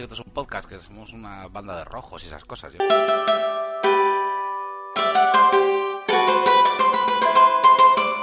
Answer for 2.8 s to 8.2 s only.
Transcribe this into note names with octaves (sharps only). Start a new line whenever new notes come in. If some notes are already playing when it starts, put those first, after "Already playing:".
Already playing: G4 D5
E5
E5
E5
G4 B4 D5
G4 D5 E5
F#5
C5 C6
G4 G5
F#4 A4 B4 D5 A5
C5 C6
B4 B5
D5 D6
C5 C6
B4 B5
B4 B5
E4 B4 C5 D5 C6
C5 C6
C5 C6
C5 C6
D5 D6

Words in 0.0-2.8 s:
que esto es un podcast, que somos una banda de rojos y esas cosas. Yo